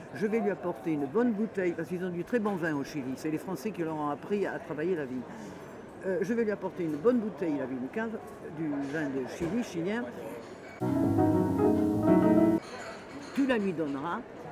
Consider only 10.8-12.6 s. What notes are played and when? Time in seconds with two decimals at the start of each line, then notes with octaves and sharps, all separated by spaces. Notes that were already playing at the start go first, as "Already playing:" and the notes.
Already playing: B2 F#3 D#4 F#4
10.89 F#2
10.96 E4
11.03 G#1
11.18 D#3 D#4 F#4
11.34 F#3
11.48 F#2
11.58 G#4
11.62 A3 D#4 F#4
11.77 G#2
11.93 A1
12.03 D#4
12.07 F#3 E4
12.22 A3 D#4
12.37 E4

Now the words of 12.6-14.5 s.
tu la lui donneras,